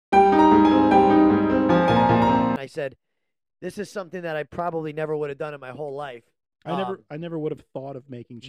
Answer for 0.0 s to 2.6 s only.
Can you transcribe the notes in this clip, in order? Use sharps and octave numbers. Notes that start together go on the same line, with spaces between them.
G3 G5
D#4
A#5
G#2
G#5
C4
G3 G5
D#4
G#2
C4
F3 G#5
A#2 G#5
A#5
A#2
A#5
C4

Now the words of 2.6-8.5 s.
I said, "This is something that I probably never would have done in my whole life." I never Um, I never would have thought of making cheese.